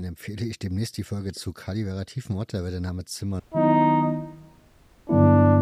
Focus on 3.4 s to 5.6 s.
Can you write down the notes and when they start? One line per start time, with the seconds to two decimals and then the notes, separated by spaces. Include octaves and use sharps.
3.54 D#3 F#3 B3 D#4 E4
5.09 G2 D3 F#3 B3 D4 E4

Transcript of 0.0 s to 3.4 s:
den empfehle ich demnächst die Folge zu Kalivera Tiefenort, da wird der Name Zimmer